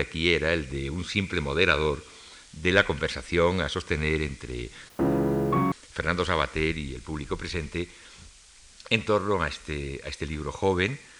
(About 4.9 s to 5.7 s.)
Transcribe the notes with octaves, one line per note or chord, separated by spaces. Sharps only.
C#2 C#3 E3
C#3 F#3 C#6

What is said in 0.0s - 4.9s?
aquí era el de un simple moderador de la conversación a sostener entre